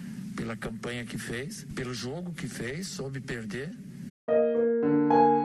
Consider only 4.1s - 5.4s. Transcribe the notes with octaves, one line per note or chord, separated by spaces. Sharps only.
A#3 D#5
A#3
D3
A#3 G#5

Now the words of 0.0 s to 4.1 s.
pela campanha que fez, pelo jogo que fez, soube perder,